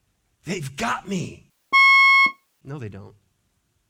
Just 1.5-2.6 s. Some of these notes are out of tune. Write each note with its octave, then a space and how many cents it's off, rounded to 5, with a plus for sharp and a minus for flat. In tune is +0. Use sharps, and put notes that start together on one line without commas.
C#6 -30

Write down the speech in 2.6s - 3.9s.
No, they don't.